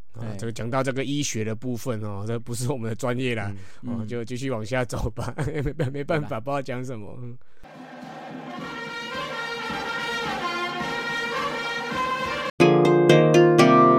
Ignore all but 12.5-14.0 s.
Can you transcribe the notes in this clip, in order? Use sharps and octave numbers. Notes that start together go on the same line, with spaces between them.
D3 F3 A#3 G#4
C5
D#3 A#3 C5
F4
C3 G3 A#3 G4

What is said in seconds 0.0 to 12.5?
哎，这个讲到这个医学的部分哦，这不是我们的专业啦，哦，嗯就继续往下走吧，没 没没办法，不知道讲什么。